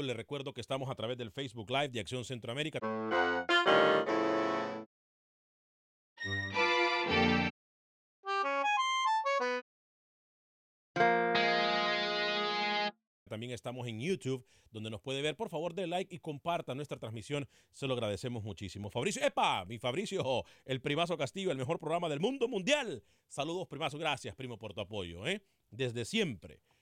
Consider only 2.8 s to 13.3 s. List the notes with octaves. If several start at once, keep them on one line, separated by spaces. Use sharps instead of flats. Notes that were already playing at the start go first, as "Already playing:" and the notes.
A2
F2 F3 F#5
F4
A2 D3 D#3 G3 C#4 F4
A2 C#3 F3 A3 B3 E4
G2 A#6
F4 B4 A5 D6
F2 D3 A#3 G4 A4 G5
G4
C#4
G#5
C6
A5
C#5
B3
F3 A#3
G#3